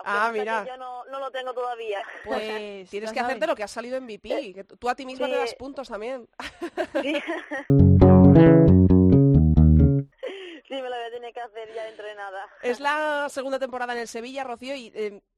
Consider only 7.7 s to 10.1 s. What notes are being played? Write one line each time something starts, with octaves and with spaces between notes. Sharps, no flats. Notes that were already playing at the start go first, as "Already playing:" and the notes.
Already playing: C#3
F#2
F#2 C#3 F#3
C#3
E3
C#3
F#2
F#2
C#3
D#2
D#2
C#3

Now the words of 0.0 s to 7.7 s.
Ah, Lo que pasa es mira. Yo no, no lo tengo todavía. Pues Tienes que hacerte sabes. lo que has salido en VP. que tú tú a ti misma Sí. te das puntos también. Sí.